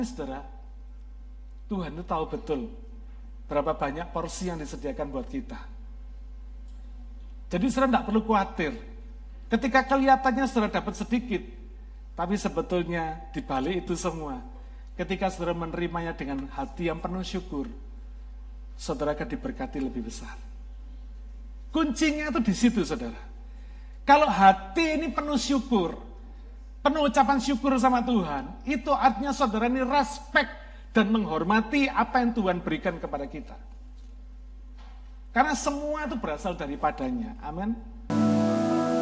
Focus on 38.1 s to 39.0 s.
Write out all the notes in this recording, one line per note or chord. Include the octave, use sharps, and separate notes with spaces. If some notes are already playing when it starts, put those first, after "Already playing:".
Already playing: A2 E3 D4 E4 F#4
B3
E4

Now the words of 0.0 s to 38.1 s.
saudara, Tuhan itu tahu betul berapa banyak porsi yang disediakan buat kita. Jadi saudara tidak perlu khawatir. Ketika kelihatannya saudara dapat sedikit, tapi sebetulnya di balik itu semua, ketika saudara menerimanya dengan hati yang penuh syukur, saudara akan diberkati lebih besar. Kuncinya itu di situ, saudara. Kalau hati ini penuh syukur, penuh ucapan syukur sama Tuhan, itu artinya saudara ini respect dan menghormati apa yang Tuhan berikan kepada kita. Karena semua itu berasal daripadanya. Amin.